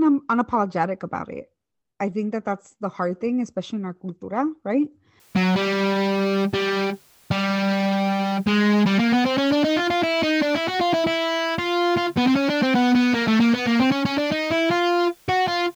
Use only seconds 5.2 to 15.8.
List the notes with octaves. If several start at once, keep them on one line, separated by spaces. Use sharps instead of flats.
F#3
G3
G3
G3
G#3
G3
A#3
B3
C4
C#4
D4
D#4
F4
F4
E4
D#4
D4
E4
F#4
F4
E4
E4
F4
F4
B3
C4
C#4
D4
C4
B3
B3
A#3
A3
A#3
B3
A#3
C4
C#4
C#4
D4
D#4
E4
F4
F#4
F4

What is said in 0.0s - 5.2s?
un- unapologetic about it. I think that that's the hard thing, especially in our cultura, right?